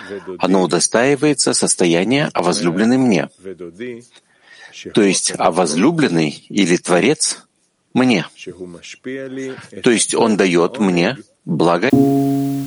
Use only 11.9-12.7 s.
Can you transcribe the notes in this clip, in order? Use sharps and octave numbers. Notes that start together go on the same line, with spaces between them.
C#3